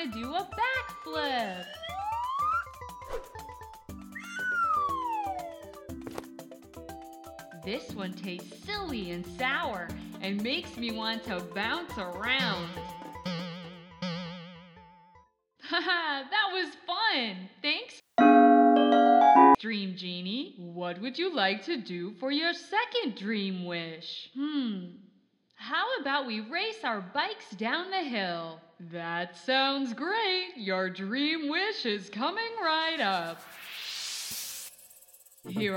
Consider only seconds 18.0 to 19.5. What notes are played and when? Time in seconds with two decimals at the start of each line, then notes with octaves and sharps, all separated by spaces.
18.18 B3 D4 G#4 F5
18.76 D5
18.92 F5
19.06 F#5
19.21 G#5
19.35 C#4 F4 G#4 B5